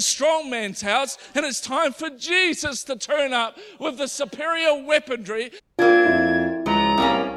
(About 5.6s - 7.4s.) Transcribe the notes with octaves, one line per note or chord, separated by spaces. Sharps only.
A#3 C4 D4 F4 G#6
F2 E4
C#2 F3 F#3 A#5
C2 A2 A#3 C#4